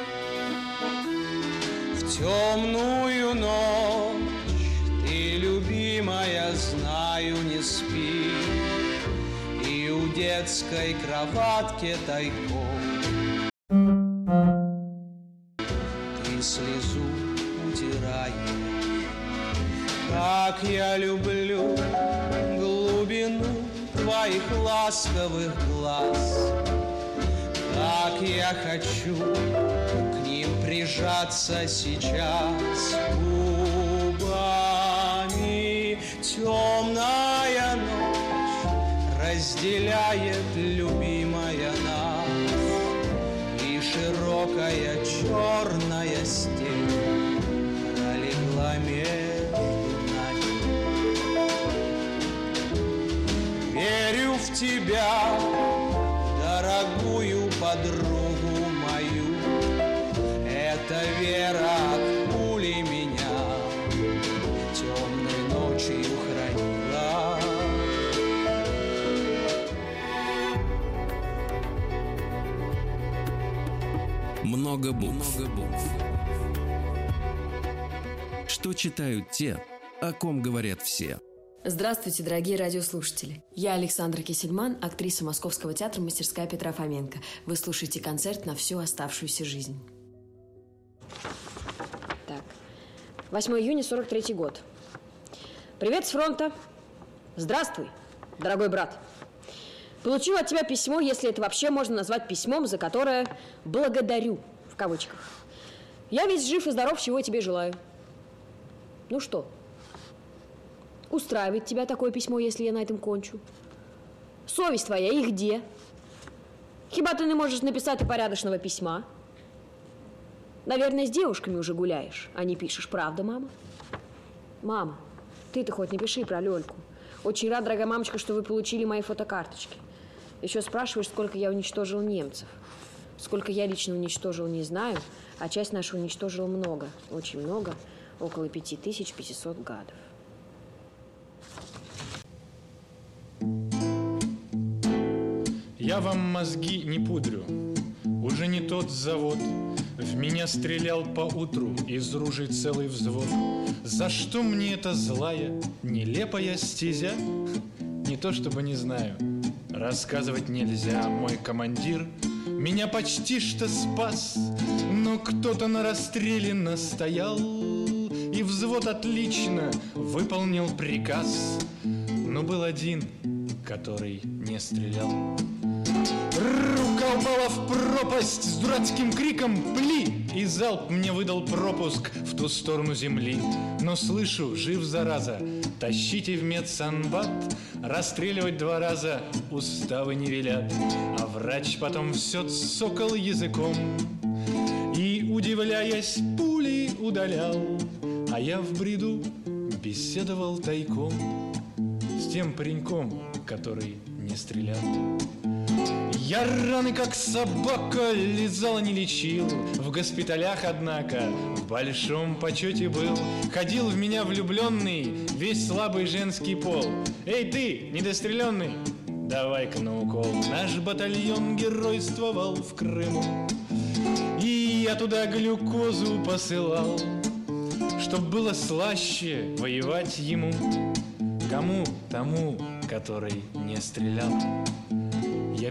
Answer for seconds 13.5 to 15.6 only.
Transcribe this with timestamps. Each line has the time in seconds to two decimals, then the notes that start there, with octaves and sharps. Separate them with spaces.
13.70 G3
14.28 F3